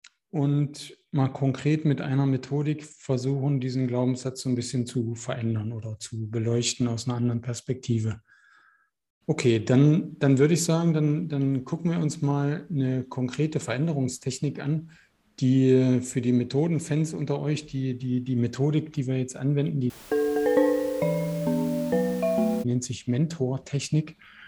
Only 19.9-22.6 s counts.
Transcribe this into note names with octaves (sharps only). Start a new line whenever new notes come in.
D4 A4
A4
B4
D4 C5
E3 D5
B3
F#3 B4
E5
A3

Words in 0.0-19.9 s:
und mal konkret mit einer Methodik versuchen, diesen Glaubenssatz so ein bisschen zu verändern oder zu beleuchten aus einer anderen Perspektive. Okay, dann, dann würde ich sagen, dann, dann gucken wir uns mal eine konkrete Veränderungstechnik an, die für die Methodenfans unter euch, die, die, die Methodik, die wir jetzt anwenden, die